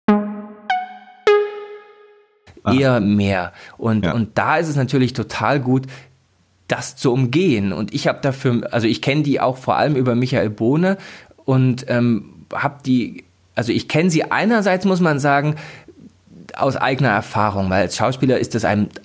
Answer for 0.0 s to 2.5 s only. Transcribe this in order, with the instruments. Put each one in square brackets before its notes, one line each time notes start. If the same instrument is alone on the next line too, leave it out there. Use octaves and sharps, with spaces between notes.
[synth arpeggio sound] G#3
F#5
G#4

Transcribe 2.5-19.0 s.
Aha. Eher mehr. Und, ja. und da ist es natürlich total gut, das zu umgehen. Und ich habe dafür, also ich kenne die auch vor allem über Michael Bohne und ähm, habe die, also ich kenne sie einerseits, muss man sagen, aus eigener Erfahrung, weil als Schauspieler ist es einem